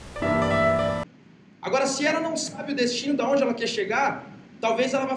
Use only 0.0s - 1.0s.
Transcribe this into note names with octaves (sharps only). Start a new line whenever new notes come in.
D5
G2 E3 G3 A#3 E5
D5
E5
D5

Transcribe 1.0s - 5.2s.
Agora, se ela não sabe o destino de onde ela quer chegar, talvez ela vá